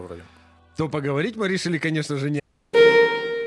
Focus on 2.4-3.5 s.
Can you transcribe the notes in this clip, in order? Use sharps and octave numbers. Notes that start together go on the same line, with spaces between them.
A#4